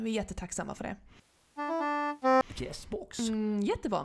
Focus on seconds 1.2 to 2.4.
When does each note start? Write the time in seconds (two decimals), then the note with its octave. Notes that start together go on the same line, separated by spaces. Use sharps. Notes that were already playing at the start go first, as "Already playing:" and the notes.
1.58 D4
1.68 E4
1.80 D4
2.24 C4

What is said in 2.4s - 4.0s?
Yes box. Mm, jättebra.